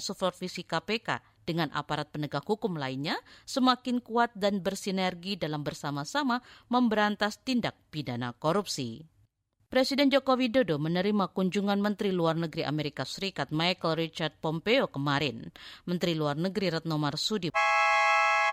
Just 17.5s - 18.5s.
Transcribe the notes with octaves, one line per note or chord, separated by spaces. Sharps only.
E5 G#5 C6 C#6 E6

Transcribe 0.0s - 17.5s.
supervisi KPK dengan aparat penegak hukum lainnya semakin kuat dan bersinergi dalam bersama-sama memberantas tindak pidana korupsi. Presiden Joko Widodo menerima kunjungan Menteri Luar Negeri Amerika Serikat Michael Richard Pompeo kemarin. Menteri Luar Negeri Retno Marsudi